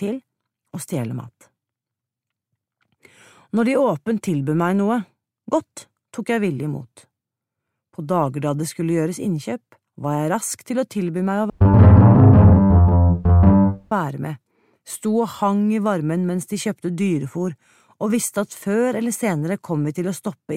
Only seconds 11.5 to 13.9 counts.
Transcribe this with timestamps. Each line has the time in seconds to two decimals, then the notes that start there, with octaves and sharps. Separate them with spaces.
11.61 G2
11.74 A#2
11.79 F2 G#2
11.97 G2 A#2
12.15 G#2 C3
12.33 F2 G#2
12.43 F2
12.52 G2
12.70 F2
12.88 F2
13.25 F2
13.43 G2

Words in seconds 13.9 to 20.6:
være med, sto og hang i varmen mens de kjøpte dyrefôr og visste at før eller senere kom vi til å stoppe